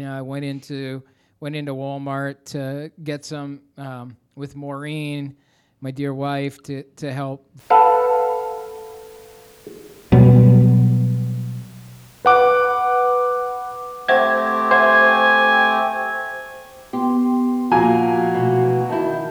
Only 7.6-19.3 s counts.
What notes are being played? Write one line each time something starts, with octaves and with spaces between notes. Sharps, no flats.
A4 B4 F5 F#5
B2 F#3 G3 B3
B4 F#5 D6
A3 C4 G4 C5 E5 F#5 G#6
C5 E5 F#5 G#5
B3 G4 C6
A#2 F3 A#3 F#4 G#5
B2 E3 A3
D#3 E4 A5 G6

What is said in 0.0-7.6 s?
know, I went into went into Walmart to get some um, with Maureen, my dear wife, to to help